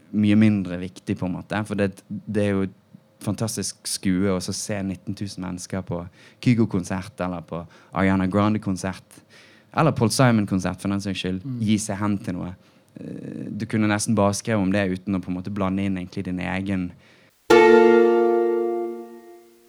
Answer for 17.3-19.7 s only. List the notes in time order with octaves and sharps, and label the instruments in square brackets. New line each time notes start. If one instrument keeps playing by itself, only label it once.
[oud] A#3 F4 A4